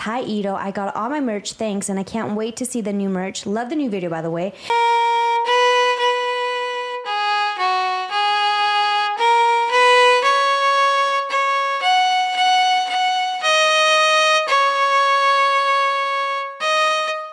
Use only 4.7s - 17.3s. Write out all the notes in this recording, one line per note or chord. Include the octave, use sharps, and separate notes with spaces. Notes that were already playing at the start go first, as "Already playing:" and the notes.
Already playing: A#4
B4
B4
G#4
F#4
G#4
A#4
B4
C#5
C#5
F#5
F#5
F#5
D#5
C#5
D#5